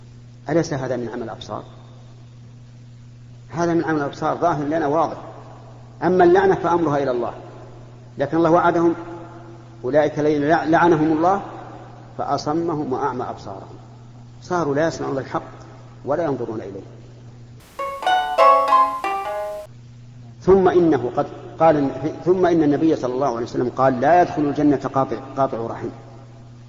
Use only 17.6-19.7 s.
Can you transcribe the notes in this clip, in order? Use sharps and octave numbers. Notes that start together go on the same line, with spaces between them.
C#5
D3 F#5
C#4 C5 C#5 E5
C#4 C6
G4
G#3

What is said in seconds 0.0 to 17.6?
أليس هذا من عمل الأبصار؟ هذا من عمل الأبصار ظاهر لنا واضح. أما اللعنة فأمرها إلى الله. لكن الله وعدهم أولئك الذين لعنهم الله فأصمهم وأعمى أبصارهم. صاروا لا يسمعون الحق ولا ينظرون إليه.